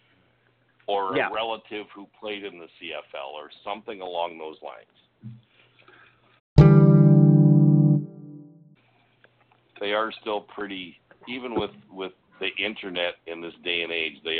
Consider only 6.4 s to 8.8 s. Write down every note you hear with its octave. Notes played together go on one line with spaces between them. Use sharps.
D3 E3 G3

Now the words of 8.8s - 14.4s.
They are still pretty even with with the internet in this day and age, they